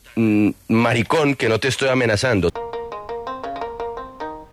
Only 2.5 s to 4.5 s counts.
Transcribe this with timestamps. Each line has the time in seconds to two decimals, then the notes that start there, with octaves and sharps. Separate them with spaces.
2.55 A#3
2.73 A#3
2.92 G#3
3.09 A#3
3.27 C4
3.43 C#3 C#4
3.56 G#3
3.61 A#3
3.80 A#3
3.97 C4
4.20 D#3 D#4